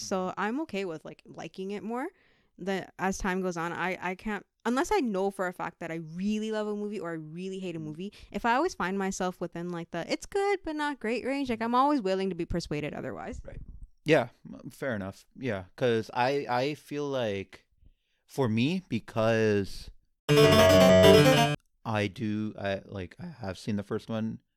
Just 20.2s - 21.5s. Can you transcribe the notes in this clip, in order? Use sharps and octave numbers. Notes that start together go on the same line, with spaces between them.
D3
A3
F#2
A3
F#2 A#3
D4
F#2
C4
F#2
D3 G3
A3
D3
C4
D3 A#3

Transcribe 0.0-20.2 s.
So I'm okay with like liking it more. That as time goes on, I I can't unless I know for a fact that I really love a movie or I really hate a movie. If I always find myself within like the it's good but not great range, like I'm always willing to be persuaded otherwise. Right. Yeah, fair enough. Yeah, cuz I I feel like for me because